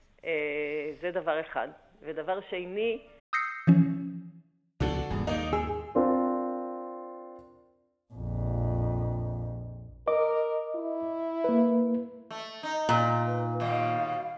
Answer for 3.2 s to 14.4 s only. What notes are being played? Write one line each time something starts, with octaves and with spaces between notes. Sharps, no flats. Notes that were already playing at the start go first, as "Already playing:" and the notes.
D#6 E6 G6 A#6 C7 C#7
E3 F3 C#4
C#2 B2 F3 D4 F#4 A4
D#1 G2 G#4
D#2 G#2 D#3 A#3 D#4 D#5
G#4 E6
C4 D4 F4 A#4 C5
A#1 F2
A#4 D#5 D6
E4
A#3 B4
A3
D#4 A#5
A#2
B4
D#2 B2 G3 F5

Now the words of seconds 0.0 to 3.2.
אה, זה דבר אחד. ודבר שני,